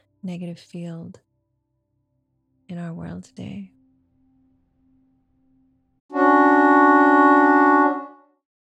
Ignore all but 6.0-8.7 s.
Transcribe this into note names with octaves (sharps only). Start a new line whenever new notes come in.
C#4 D4 F#4